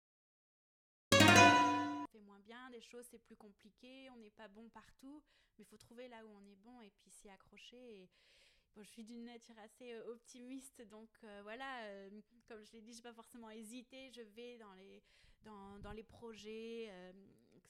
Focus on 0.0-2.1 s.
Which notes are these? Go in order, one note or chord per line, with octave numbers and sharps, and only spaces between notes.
C#5
D#4
F4
B4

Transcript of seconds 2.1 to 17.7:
fait moins bien, des choses c'est plus compliqué, on n'est pas bon partout, mais il faut trouver là où on est bon et puis s'y accrocher. Je suis d'une nature assez optimiste, donc voilà, comme je l'ai dit, je n'ai pas forcément hésité, je vais dans les, dans, les projets, que